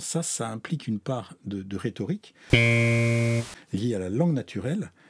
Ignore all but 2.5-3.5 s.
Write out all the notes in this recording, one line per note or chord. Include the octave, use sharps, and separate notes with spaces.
A#2